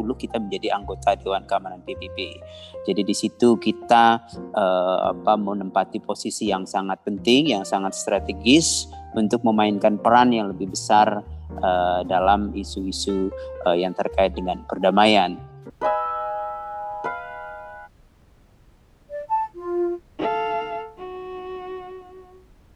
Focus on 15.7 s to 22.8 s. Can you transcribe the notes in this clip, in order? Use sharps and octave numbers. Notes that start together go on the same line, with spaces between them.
B4 D#5 G#5 E6
B4 F5
D5
A5
F4
A4 F5
F#4